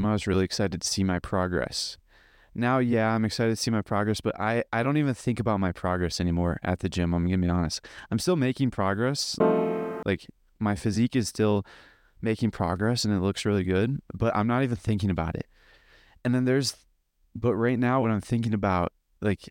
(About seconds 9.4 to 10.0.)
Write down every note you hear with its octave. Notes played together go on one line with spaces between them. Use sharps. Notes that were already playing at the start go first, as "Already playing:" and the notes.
Already playing: F3 A3 C4 D#4